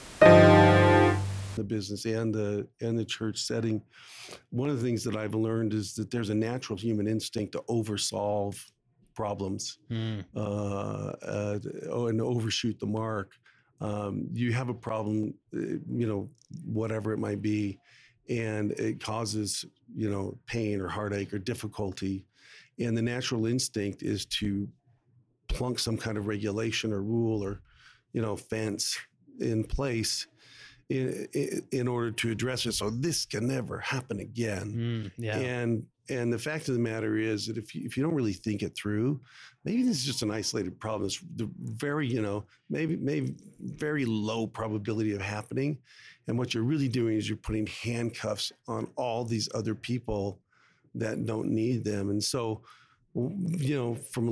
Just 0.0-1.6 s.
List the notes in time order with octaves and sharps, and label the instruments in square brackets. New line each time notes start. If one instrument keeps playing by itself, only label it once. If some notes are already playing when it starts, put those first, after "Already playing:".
[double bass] G2 [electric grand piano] D3 F3 [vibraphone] D#4 G4 G5 [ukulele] D#5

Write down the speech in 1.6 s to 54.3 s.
the business and the and the church setting. One of the things that I've learned is that there's a natural human instinct to oversolve problems uh, uh, and overshoot the mark. Um, you have a problem, uh, you know, whatever it might be, and it causes, you know, pain or heartache or difficulty. And the natural instinct is to plunk some kind of regulation or rule or, you know, fence in place in, in, in order to address it. So this can never happen again. Mm, yeah, And and the fact of the matter is that if you, if you don't really think it through, maybe this is just an isolated problem. It's the very you know maybe maybe very low probability of happening, and what you're really doing is you're putting handcuffs on all these other people that don't need them. And so, you know, from a